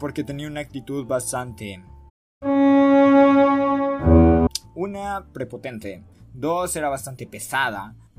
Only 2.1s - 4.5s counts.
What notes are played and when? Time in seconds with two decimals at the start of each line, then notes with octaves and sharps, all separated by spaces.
2.46 C#4
4.01 E2